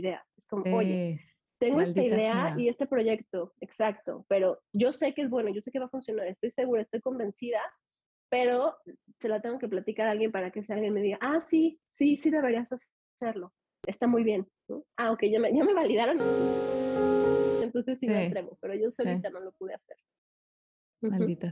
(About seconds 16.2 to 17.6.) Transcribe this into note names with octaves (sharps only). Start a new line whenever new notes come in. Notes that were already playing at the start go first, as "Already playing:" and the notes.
Already playing: C#3 F#3 C4 G#4 A#4
F#3
C4
F2 G#4
C#3 A#4